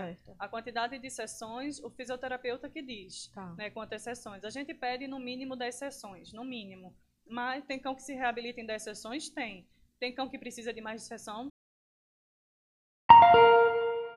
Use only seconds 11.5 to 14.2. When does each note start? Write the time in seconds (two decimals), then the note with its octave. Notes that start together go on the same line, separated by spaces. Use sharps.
13.10 A#5
13.22 F5
13.34 A#4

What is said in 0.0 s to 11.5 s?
Certo. A quantidade de sessões, o fisioterapeuta que diz, tá. né, quantas sessões. A gente pede no mínimo 10 sessões, no mínimo. Mas tem cão que se reabilita em 10 sessões? Tem. Tem cão que precisa de mais sessão?